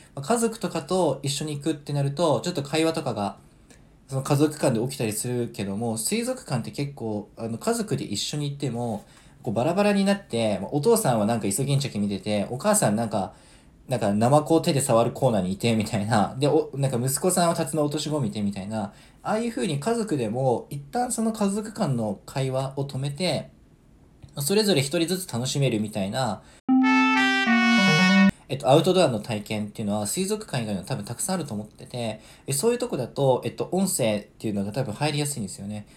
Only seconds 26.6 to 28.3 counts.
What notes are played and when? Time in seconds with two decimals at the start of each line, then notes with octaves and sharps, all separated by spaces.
26.69 C4
26.83 A4
27.16 G4
27.47 A#3 F#4
27.62 A#3
27.78 G3
27.88 D#3
27.98 F#3
28.09 G3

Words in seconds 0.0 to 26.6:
家族とかと一緒に行くってなると、ちょっと会話とかが、その家族間で起きたりするけども、水族館って結構、あの、家族で一緒に行っても、こうバラバラになって、お父さんはなんかイソギンチャク見てて、お母さんなんか、なんか、ナマコを手で触るコーナーにいて、みたいな。で、お、なんか息子さんをタツノオトシゴを見て、みたいな。ああいう風に家族でも、一旦その家族間の会話を止めて、それぞれ一人ずつ楽しめるみたいな、